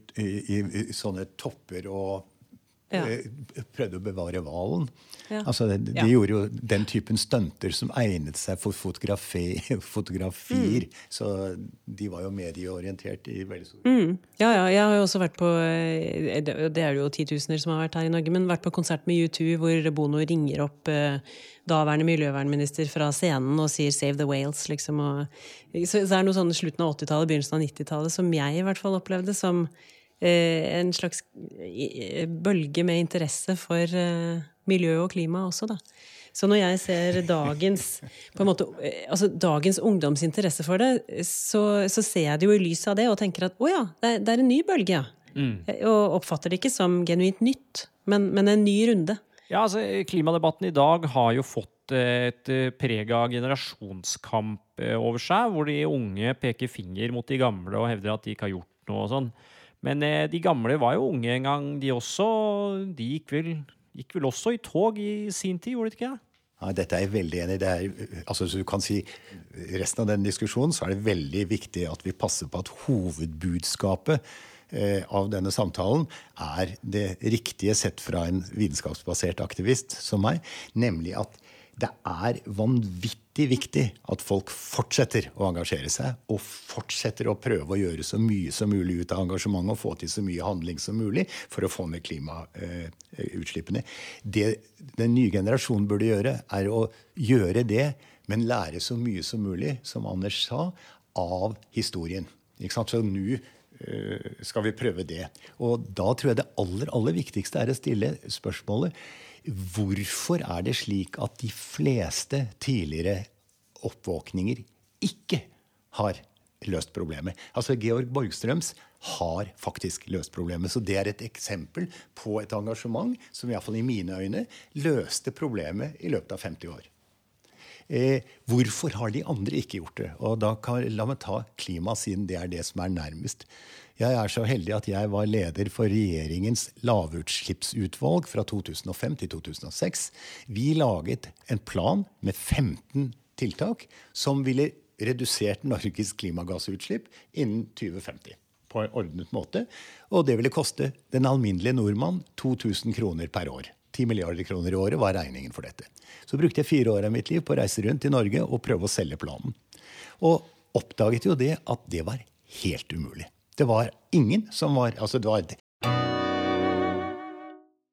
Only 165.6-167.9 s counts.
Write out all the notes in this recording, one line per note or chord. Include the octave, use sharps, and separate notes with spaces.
F#2 B2 D#4 F#4 D5